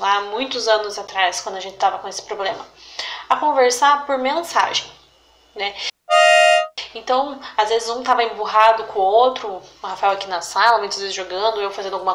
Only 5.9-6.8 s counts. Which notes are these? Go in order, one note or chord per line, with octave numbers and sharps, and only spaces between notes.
D#5 F5